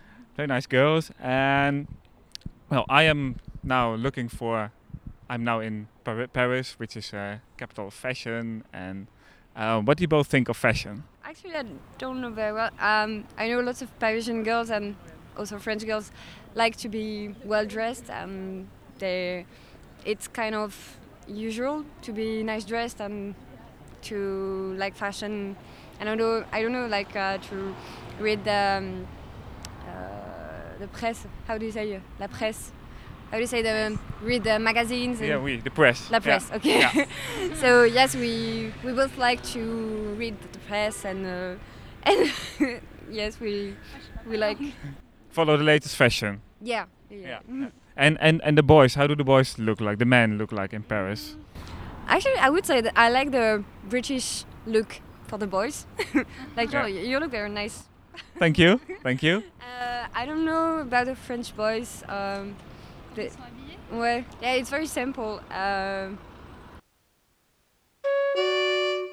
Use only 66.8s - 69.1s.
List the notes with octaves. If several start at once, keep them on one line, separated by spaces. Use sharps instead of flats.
C#5
F#4 D5